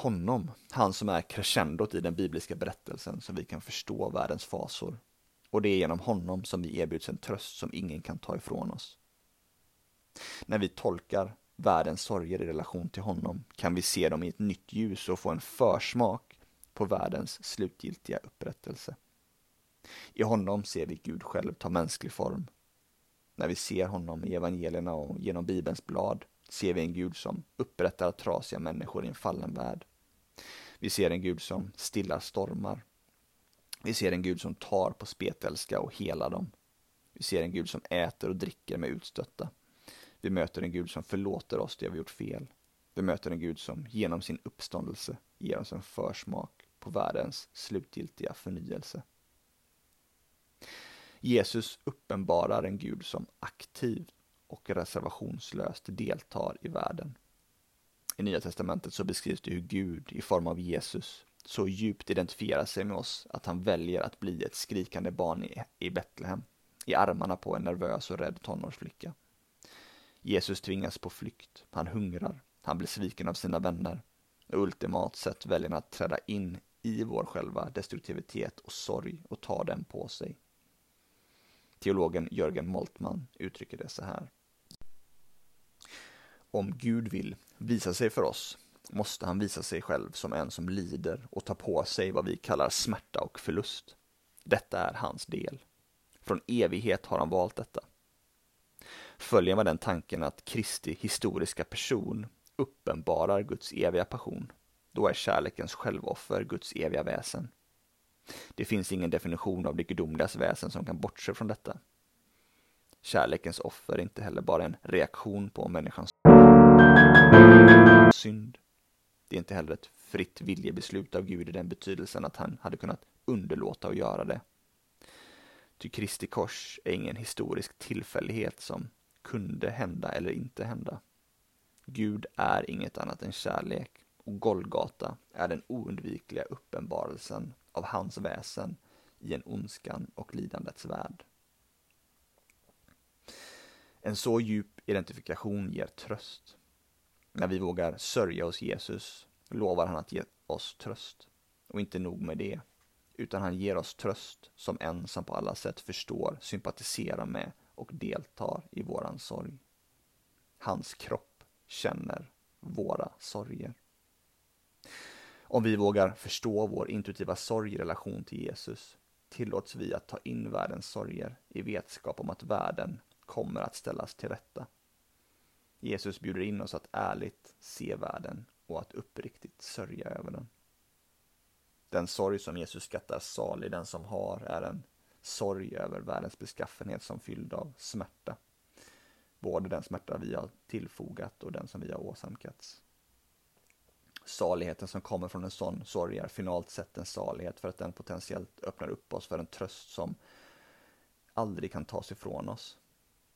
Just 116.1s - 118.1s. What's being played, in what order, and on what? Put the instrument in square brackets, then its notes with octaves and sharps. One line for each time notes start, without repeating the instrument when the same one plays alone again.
[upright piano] D2 D3 F#3 A#3
G6
G#6
G#6
A2 F3 A#3 G6
G6
G#6
G6